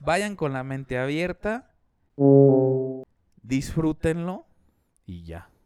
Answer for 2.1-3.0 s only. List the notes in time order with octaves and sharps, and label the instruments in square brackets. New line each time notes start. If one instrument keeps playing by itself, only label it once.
[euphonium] C#3
C3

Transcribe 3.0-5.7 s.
disfrútenlo Y ya.